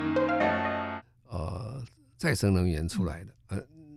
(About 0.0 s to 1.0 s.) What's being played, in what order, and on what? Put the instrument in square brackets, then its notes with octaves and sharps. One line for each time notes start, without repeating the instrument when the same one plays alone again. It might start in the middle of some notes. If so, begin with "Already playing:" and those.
Already playing: [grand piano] F#2 D#3 A#3
[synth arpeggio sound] C5
F5
[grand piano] F#2 F3 A3 C#4 F#4 [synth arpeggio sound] D#5
[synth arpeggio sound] D#5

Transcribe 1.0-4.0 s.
呃再生能源出来的，呃，